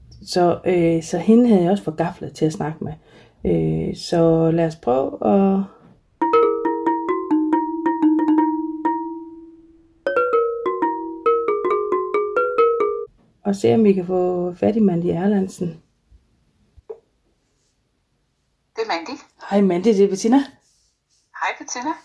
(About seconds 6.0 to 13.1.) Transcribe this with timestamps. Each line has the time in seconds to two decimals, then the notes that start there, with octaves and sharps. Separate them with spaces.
6.22 E4
6.33 A#4
6.43 G#4
6.65 E4
6.86 E4
7.09 F#4
7.31 D#4
7.53 E4
7.86 E4
8.02 D#4
8.19 E4
8.28 D#4
8.38 E4
8.85 E4
10.07 C#5
10.16 B4
10.33 A#4
10.66 F#4
10.82 E4
11.26 A#4
11.48 G#4
11.65 F#4
11.70 G#4
11.92 F#4
12.14 G#4
12.37 B4
12.58 A#4
12.80 G#4